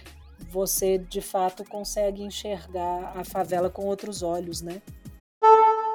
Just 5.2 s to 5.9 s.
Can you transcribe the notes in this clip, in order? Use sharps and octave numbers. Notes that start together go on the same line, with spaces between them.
A4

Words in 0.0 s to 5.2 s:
você de fato consegue enxergar a favela com outros olhos, né?